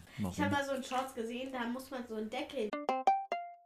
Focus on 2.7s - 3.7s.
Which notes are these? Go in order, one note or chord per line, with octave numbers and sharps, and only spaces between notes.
D4
C4
G5
F5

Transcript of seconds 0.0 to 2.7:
Ich habe Warum? mal so einen Shorts gesehen, da muss man so einen Deckel